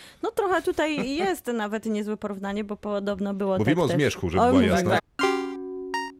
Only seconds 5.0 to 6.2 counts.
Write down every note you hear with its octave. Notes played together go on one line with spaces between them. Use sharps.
C#4 F#4 G4 C6 F6
A#5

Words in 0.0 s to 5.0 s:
No trochę tutaj jest nawet niezłe porównanie, bo podobno było Mówimy tak o też. zmierzchu, żeby O, była mówimy, jasność.